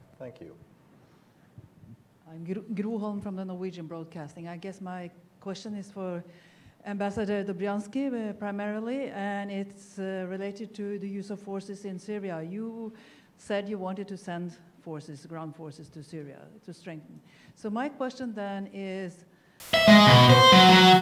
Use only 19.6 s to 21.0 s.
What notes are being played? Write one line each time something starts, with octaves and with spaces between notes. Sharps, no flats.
E5
G#3
B2
C5
F#3
F#3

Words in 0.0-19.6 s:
Thank you. I'm Gro Gro Holm from the Norwegian Broadcasting. I guess my question is for Ambassador Dobriansky uh, primarily, and it's uh, related to the use of forces in Syria. You said you wanted to send forces, ground forces to Syria to strengthen. So my question then is,